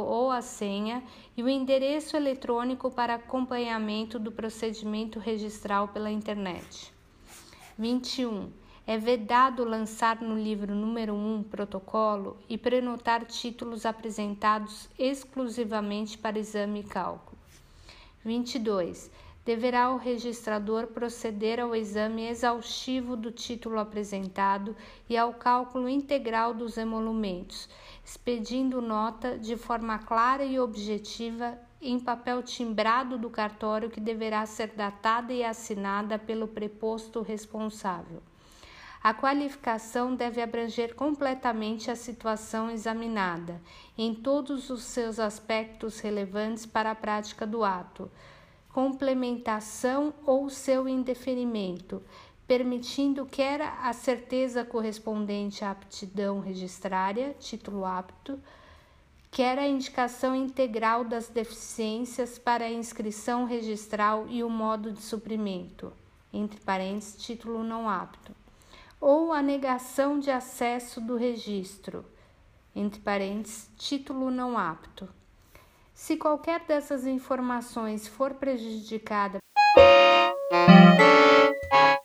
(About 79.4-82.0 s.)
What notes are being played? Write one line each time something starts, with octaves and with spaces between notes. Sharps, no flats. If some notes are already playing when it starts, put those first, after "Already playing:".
G#5
F4 C#5 A#5 D#6
F3
F3 G3 D#5
C#4 D4 A4 B6
C#5 G#5 B5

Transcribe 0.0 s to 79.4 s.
ou a senha e o endereço eletrônico para acompanhamento do procedimento registral pela internet. 21. É vedado lançar no livro número 1 protocolo e prenotar títulos apresentados exclusivamente para exame e cálculo. 22. Deverá o registrador proceder ao exame exaustivo do título apresentado e ao cálculo integral dos emolumentos, expedindo nota de forma clara e objetiva em papel timbrado do cartório que deverá ser datada e assinada pelo preposto responsável. A qualificação deve abranger completamente a situação examinada, em todos os seus aspectos relevantes para a prática do ato, complementação ou seu indeferimento, permitindo quer a certeza correspondente à aptidão registrária, título apto, quer a indicação integral das deficiências para a inscrição registral e o modo de suprimento, entre parênteses, título não apto ou a negação de acesso do registro, entre parênteses, título não apto. Se qualquer dessas informações for prejudicada